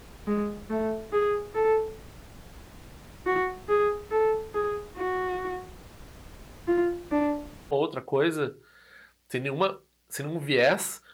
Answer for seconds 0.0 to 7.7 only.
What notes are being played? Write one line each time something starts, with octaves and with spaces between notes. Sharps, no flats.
G#3
A3
G#4
A4
F#4
G#4
A4
G#4
F#4
F4
D4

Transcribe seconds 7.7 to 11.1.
outra coisa, sem nenhuma, sem nenhum viés,